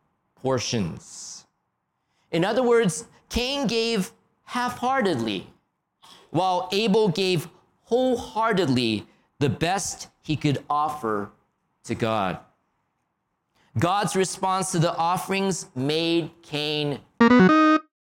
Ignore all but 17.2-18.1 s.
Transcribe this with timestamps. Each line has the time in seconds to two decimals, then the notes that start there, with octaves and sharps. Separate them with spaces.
17.21 A#3
17.30 B3
17.39 F#3
17.49 D#4